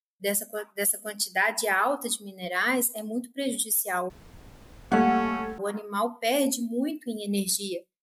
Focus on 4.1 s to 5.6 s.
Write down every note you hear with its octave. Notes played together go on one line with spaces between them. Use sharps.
G3 A3 A#3 C#4 F#5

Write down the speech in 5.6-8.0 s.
O animal perde muito em energia